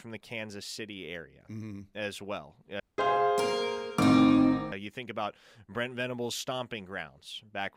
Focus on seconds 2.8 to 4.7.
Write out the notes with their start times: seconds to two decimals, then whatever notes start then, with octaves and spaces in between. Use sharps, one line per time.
2.98 G#4 C5 F5
3.38 A#3 A#4
3.98 A1 D#3 C4 D#4 D6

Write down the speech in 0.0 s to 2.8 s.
from the Kansas City area Mm-hmm. as well. Uh,